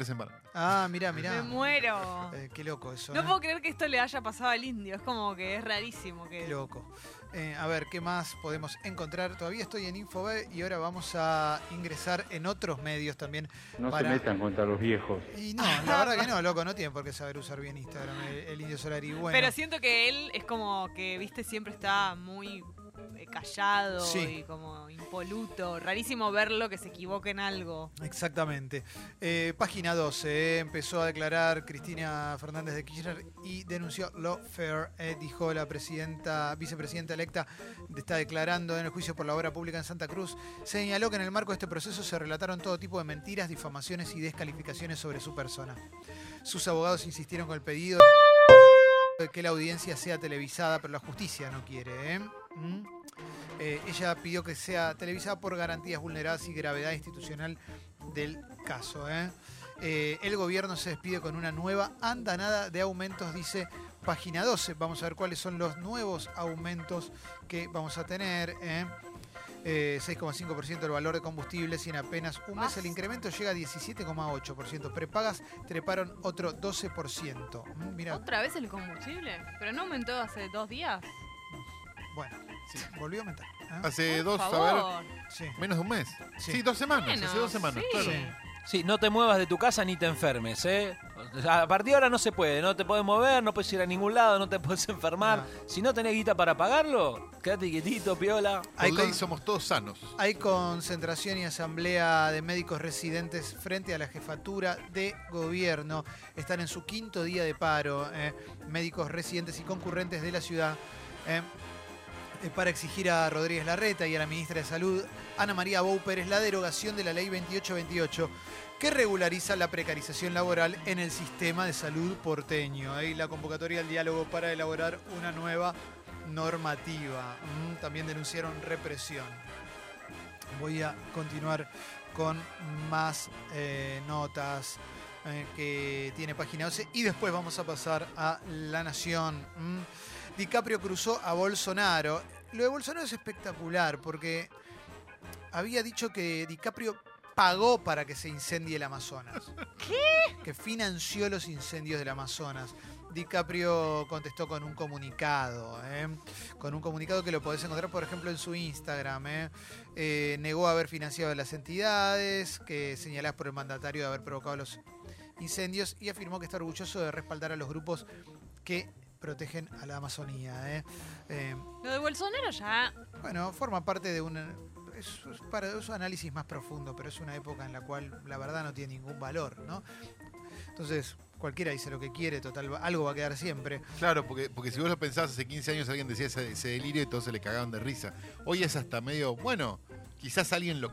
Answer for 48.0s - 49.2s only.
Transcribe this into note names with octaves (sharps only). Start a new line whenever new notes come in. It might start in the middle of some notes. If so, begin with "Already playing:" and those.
Already playing: D5
C5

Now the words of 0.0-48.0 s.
tres semanas. Ah, mirá, mirá. Me muero. Eh, qué loco eso. No ¿eh? puedo creer que esto le haya pasado al indio. Es como que es rarísimo Qué que. loco. Eh, a ver, ¿qué más podemos encontrar? Todavía estoy en Infobae y ahora vamos a ingresar en otros medios también. No para- se metan contra los viejos. Y no, la verdad que no, loco, no tiene por qué saber usar bien Instagram, el, el Indio Solari. Bueno, Pero siento que él es como que, viste, siempre está muy callado Sí. y como impoluto. Rarísimo verlo que se equivoque en algo. Exactamente. Eh, página 12. eh, empezó a declarar Cristina Fernández de Kirchner y denunció lawfare. eh, dijo la presidenta, vicepresidenta electa, está declarando en el juicio por la obra pública en Santa Cruz. Señaló que en el marco de este proceso se relataron todo tipo de mentiras, difamaciones y descalificaciones sobre su persona. Sus abogados insistieron con el pedido